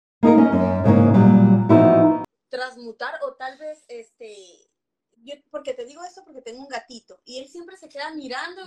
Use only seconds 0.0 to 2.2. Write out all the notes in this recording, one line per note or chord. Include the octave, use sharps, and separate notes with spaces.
A#3 D#4 G#4 A#4
C#4 D#5
F#2
G#2 C#3 E3 A#3
A#2 F#3 G3
E3 F3 B3 D#4 E4 F#4